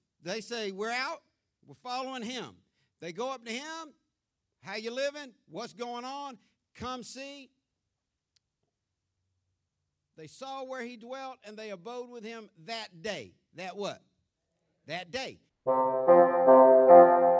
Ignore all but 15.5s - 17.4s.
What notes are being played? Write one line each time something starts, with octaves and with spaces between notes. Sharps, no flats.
C3
F3 C4
C3
F3 C4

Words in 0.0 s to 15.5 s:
They say, We're out. We're following him. They go up to him. How you living? What's going on? Come see. They saw where he dwelt and they abode with him that day. That what? That day.